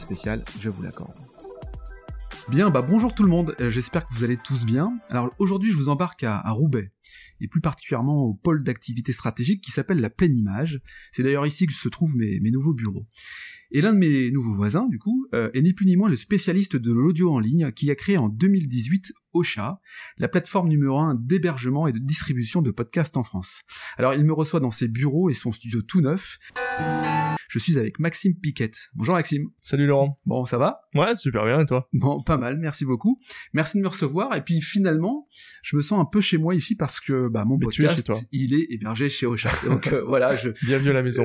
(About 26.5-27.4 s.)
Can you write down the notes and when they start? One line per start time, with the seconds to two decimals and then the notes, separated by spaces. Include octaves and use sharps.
26.56 B3 C4
26.77 A2 D#3 A#3
27.03 A3 C#4 A5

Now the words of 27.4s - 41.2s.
Je suis avec Maxime Piquette. Bonjour Maxime. Salut Laurent. Bon, ça va? Ouais, super bien et toi? Bon, pas mal, merci beaucoup. Merci de me recevoir et puis finalement, je me sens un peu chez moi ici parce que bah mon podcast toi. il est hébergé chez Ocha. Donc euh, voilà, je bienvenue à la maison.